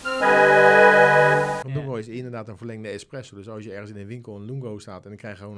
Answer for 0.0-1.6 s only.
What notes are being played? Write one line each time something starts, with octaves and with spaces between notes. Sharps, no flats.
C4 F6
D3 G3 B4 D#5 G#5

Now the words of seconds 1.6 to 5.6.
Want Ja. lungo is inderdaad een verlengde espresso. Dus als je ergens in een winkel een lungo staat en dan krijg je gewoon